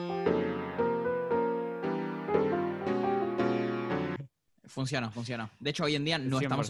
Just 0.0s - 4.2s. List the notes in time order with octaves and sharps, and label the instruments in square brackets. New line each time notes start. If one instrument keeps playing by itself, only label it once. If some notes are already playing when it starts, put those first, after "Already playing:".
Already playing: [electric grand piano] F3
[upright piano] G4
[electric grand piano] F2 C#3 F#3 A#3 D#4 [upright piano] A4
[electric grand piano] C3 F3 A#3 [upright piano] A#4
[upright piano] B4
[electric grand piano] F3 A#3 C#4 [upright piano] A#4
[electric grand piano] E3 G3 B3 D4 G4
[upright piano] G#4
[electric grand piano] G2 D#3 G3 C4 [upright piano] A4
[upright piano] F4
G4
[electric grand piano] B2 G#3 C#4 F#4 [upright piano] G#4
[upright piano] G4
F4
[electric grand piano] B2 G#3 C#4 [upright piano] F4
[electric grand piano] F2 D3 F#3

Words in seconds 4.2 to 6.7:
Funcionó, funcionó. De hecho, hoy en día no estamos 100%.